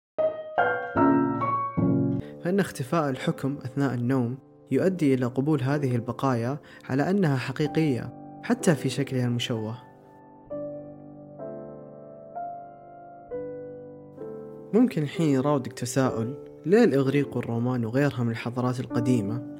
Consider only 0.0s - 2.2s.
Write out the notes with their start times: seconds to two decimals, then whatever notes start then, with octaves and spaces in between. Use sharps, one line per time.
0.18 D#5
0.58 B4 C#5 F5 F6 G6
0.95 A#1 A#2 C#3 E5 A#5 E6
1.41 C#5 C#6
1.77 F#1 A#2 C#4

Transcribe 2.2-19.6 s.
فإن اختفاء الحكم أثناء النوم يؤدي إلى قبول هذه البقايا على أنها حقيقية حتى في شكلها المشوه. ممكن الحين يراودك تساؤل ليه الإغريق والرومان وغيرها من الحضارات القديمة